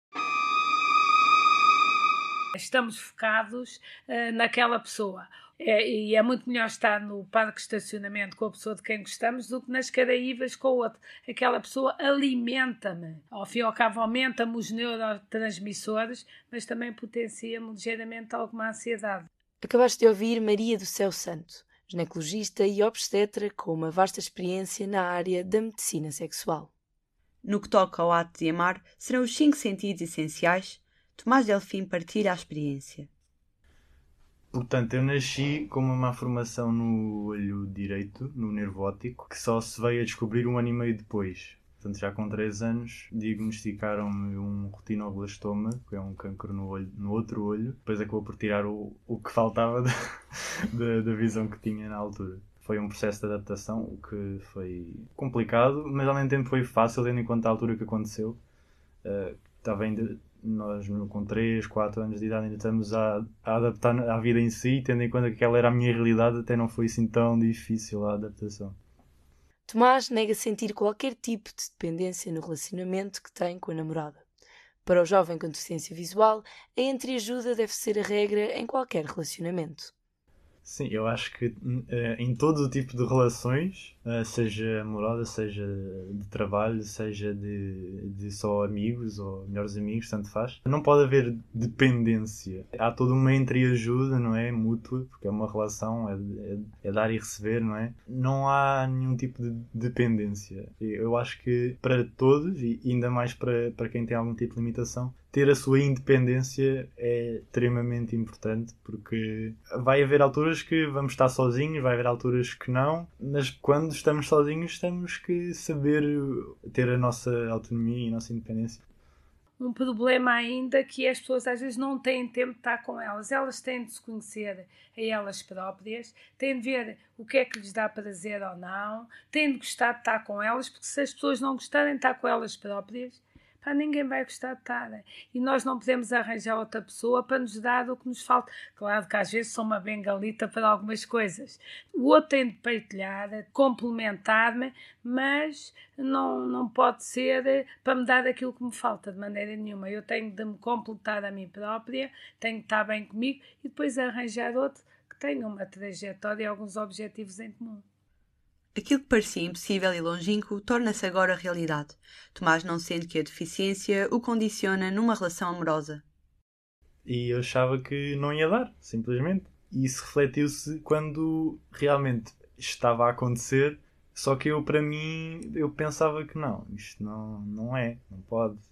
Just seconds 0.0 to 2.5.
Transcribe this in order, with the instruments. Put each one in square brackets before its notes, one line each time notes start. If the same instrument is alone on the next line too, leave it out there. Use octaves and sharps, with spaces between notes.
[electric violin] D6 D#6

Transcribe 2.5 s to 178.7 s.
Estamos focados eh, naquela pessoa. É, e é muito melhor estar no parque de estacionamento com a pessoa de quem gostamos do que nas Caraíbas com o outro. Aquela pessoa alimenta-me. Ao fim e ao cabo, aumenta-me os neurotransmissores, mas também potencia-me ligeiramente alguma ansiedade. Acabaste de ouvir Maria do Céu Santo, ginecologista e obstetra com uma vasta experiência na área da medicina sexual. No que toca ao ato de amar, serão os cinco sentidos essenciais? Tomás Delfim partilha a experiência. Portanto, eu nasci com uma má formação no olho direito, no nervo óptico, que só se veio a descobrir um ano e meio depois. Portanto, já com 3 anos, diagnosticaram-me um retinoblastoma, que é um cancro no, olho, no outro olho. Depois acabou por tirar o, o que faltava da, da, da visão que tinha na altura. Foi um processo de adaptação, o que foi complicado, mas ao mesmo tempo foi fácil, tendo em conta a altura que aconteceu. Uh, estava ainda, nós com 3, 4 anos de idade ainda estamos a, a adaptar à vida em si, tendo em conta que aquela era a minha realidade, até não foi assim tão difícil a adaptação. Tomás nega sentir qualquer tipo de dependência no relacionamento que tem com a namorada. Para o jovem com deficiência visual, a entreajuda deve ser a regra em qualquer relacionamento. Sim, eu acho que uh, em todo o tipo de relações, uh, seja amorosa, seja de trabalho, seja de, de só amigos ou melhores amigos, tanto faz, não pode haver dependência. Há toda uma entreajuda, não é? Mútua, porque é uma relação, é, é, é dar e receber, não é? Não há nenhum tipo de dependência. Eu acho que para todos, e ainda mais para, para quem tem algum tipo de limitação, ter a sua independência é extremamente importante porque vai haver alturas que vamos estar sozinhos, vai haver alturas que não, mas quando estamos sozinhos temos que saber ter a nossa autonomia e a nossa independência. Um problema ainda que as pessoas às vezes não têm tempo de estar com elas. Elas têm de se conhecer a elas próprias, têm de ver o que é que lhes dá prazer ou não, têm de gostar de estar com elas, porque se as pessoas não gostarem de estar com elas próprias, Pá, ninguém vai gostar de estar. E nós não podemos arranjar outra pessoa para nos dar o que nos falta. Claro que às vezes sou uma bengalita para algumas coisas. O outro tem de partilhar, complementar-me, mas não, não pode ser para me dar aquilo que me falta de maneira nenhuma. Eu tenho de me completar a mim própria, tenho de estar bem comigo e depois arranjar outro que tenha uma trajetória e alguns objetivos em comum. Aquilo que parecia impossível e longínquo torna-se agora realidade. Tomás não sente que a deficiência o condiciona numa relação amorosa. E eu achava que não ia dar, simplesmente. E isso refletiu-se quando realmente estava a acontecer, só que eu, para mim, eu pensava que não, isto não, não é, não pode,